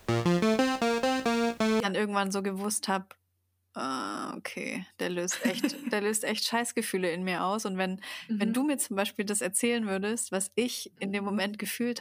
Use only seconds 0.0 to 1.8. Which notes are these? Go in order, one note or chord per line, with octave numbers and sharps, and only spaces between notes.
A#2
F3
A3
C4
A#3
C4
A#3
A3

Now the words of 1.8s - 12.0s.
dann irgendwann so gewusst habe, Ah, okay. Der löst echt, der löst echt Scheißgefühle in mir aus. Und wenn, mhm. wenn du mir zum Beispiel das erzählen würdest, was ich in dem Moment gefühlt